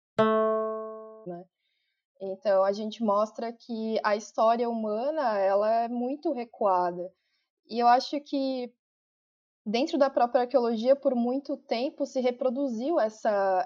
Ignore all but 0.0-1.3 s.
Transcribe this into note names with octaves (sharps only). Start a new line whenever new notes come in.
A3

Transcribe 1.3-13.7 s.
né? Então a gente mostra que a história humana ela é muito recuada. E eu acho que dentro da própria arqueologia, por muito tempo, se reproduziu essa,